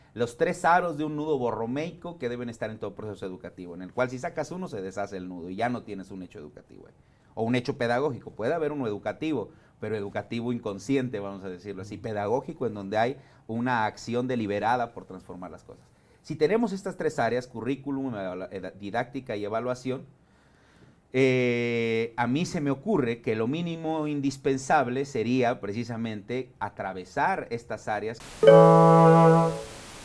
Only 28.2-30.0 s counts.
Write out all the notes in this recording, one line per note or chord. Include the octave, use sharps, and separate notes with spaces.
E3 A4 C#5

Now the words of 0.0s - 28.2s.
los tres aros de un nudo borromeico que deben estar en todo proceso educativo, en el cual si sacas uno se deshace el nudo y ya no tienes un hecho educativo. O un hecho pedagógico. Puede haber uno educativo, pero educativo inconsciente, vamos a decirlo así, pedagógico, en donde hay una acción deliberada por transformar las cosas. Si tenemos estas tres áreas, currículum, didáctica y evaluación, eh, a mí se me ocurre que lo mínimo indispensable sería precisamente atravesar estas áreas